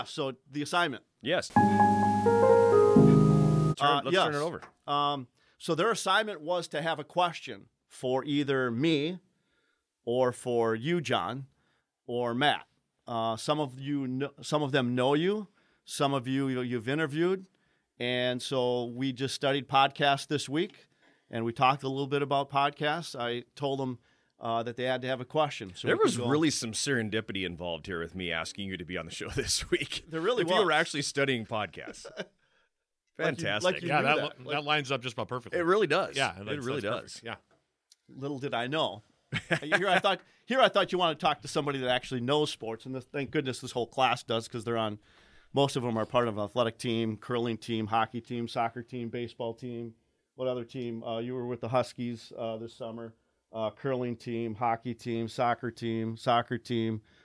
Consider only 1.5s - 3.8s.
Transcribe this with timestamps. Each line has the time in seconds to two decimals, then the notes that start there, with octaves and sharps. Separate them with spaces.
1.56 G#2 G3 G#5
1.80 G#5
2.03 G#5
2.26 A#4
2.42 C5
2.49 A#4
2.72 G#4
2.96 C#2 C3 D#3